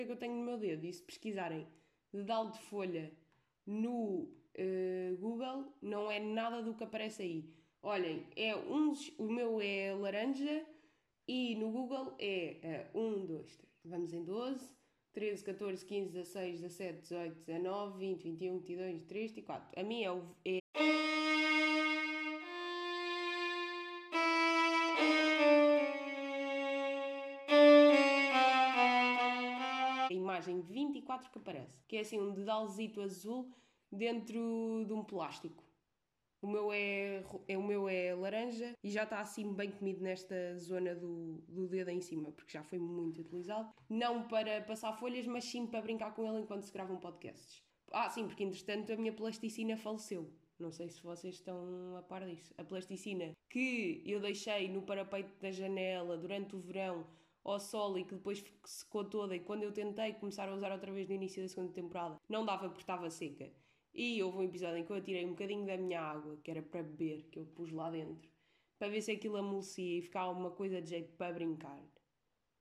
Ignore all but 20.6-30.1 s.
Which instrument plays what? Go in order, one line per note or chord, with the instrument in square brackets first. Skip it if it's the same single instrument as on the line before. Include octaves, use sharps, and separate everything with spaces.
[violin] D#4
F4
E4
D#4
D4
C#4
D4
C#4
C4
B3
B3
C4